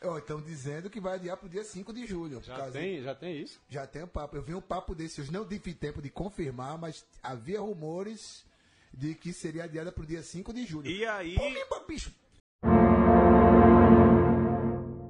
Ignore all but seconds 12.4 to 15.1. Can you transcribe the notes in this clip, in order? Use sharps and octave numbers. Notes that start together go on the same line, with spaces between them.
F1 C#2 F#2 F3 A3 A#3